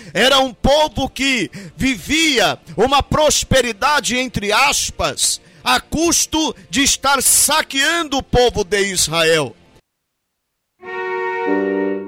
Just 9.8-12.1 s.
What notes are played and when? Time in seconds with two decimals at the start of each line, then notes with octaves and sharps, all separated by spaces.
10.83 F#4 A#4
11.47 G2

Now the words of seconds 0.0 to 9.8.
Era um povo que vivia uma prosperidade, entre aspas, a custo de estar saqueando o povo de Israel.